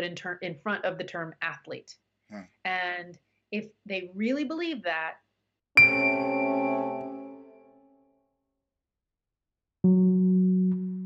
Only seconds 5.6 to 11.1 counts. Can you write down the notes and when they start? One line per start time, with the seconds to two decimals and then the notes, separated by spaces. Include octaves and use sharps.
5.77 C3 A3 C#4 D7
9.84 F#3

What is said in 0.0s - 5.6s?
in, ter- in front of the term athlete. Hmm. And if they really believe that,